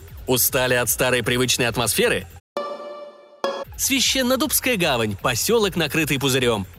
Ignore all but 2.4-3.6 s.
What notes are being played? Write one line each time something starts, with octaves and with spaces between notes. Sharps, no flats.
D5
C#5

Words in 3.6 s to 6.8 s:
Священнодубская гавань, поселок, накрытый пузырем.